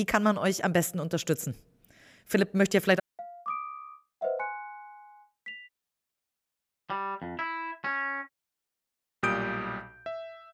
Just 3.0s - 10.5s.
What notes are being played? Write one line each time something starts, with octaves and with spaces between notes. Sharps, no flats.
F5
D6 D#6 D7
B4 C5 D#5 E5 F#5
G#5 C6 F#6 C#7
B6 F7
G3
F2
E4
C#4
B1 A#2 G3 D#6 G6 D7
E5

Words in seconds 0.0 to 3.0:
kann man euch am besten unterstützen? Philipp möchte ja vielleicht